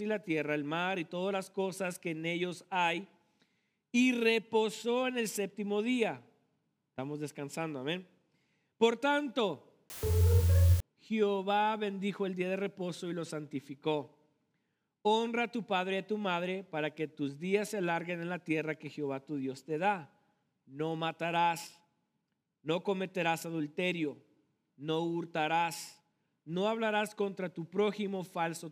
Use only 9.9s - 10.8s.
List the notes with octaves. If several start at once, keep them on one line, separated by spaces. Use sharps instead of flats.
F2 A4
A4
A#4
F2
C#5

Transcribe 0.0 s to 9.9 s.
y la tierra, el mar y todas las cosas que en ellos hay y reposó en el séptimo día. Estamos descansando, amén. Por tanto,